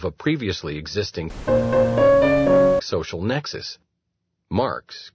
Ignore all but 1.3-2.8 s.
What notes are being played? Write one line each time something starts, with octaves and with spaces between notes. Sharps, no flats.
A#2 C5
A#2 C5
C#3 C#5
C#3 D5
F#3 C#5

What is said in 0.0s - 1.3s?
a previously existing